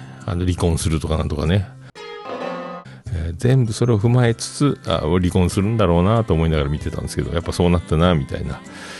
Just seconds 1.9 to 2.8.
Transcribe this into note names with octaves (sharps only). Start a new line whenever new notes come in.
G#4 A#4
A2 B3 C4
F3 A3 B3 C4 C#5